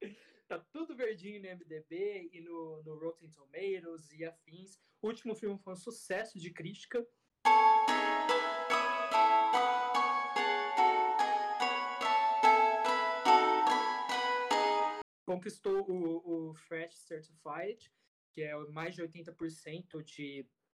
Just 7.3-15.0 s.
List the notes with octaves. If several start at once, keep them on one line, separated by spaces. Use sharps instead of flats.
A4 C#5 G#5 C#6
D#4 G#4 C#5 E5
B4 E5 G#5
C#5 E5 B5 D#6
E4 A4 C#5 E5
B4 F#5 B5 D#6
C#5 G#5 C#6
G#4 C#5 F#5 A5
D#4 F#4 A4
G#4 D#5 G#5
C#5 F#5 B5
C#5 E5 A5
A4 E5 G#5
B4 E5 B5
D#4 F#4 A4
C#5
G#5 B5
B4 F#5 B5
D#4 G#4 D#5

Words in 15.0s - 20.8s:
conquistou o, o Fresh Certified. que é mais de 80% de